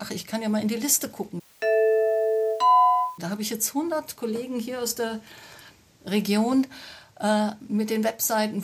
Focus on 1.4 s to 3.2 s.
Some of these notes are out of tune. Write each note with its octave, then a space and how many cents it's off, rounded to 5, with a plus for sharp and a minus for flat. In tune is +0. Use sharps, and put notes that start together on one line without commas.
A4 -5 E5 +0
F#5 -35 B5 +30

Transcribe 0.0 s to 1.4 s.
Ach, ich kann ja mal in die Liste gucken.